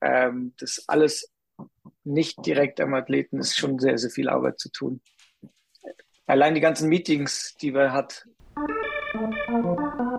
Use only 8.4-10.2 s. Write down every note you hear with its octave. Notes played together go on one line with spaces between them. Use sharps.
D4
A4
D5
D5
A3
D5
A#3
F3
D4
B3